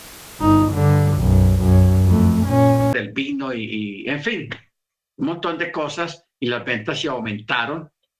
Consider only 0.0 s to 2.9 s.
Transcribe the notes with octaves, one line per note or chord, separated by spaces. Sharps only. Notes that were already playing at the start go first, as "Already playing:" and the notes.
G1 D#4
G2 D3
B1 F#2
F#2
F2 A3
A#2 C#4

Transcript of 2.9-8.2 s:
del vino y en fin, un montón de cosas y las ventas se aumentaron,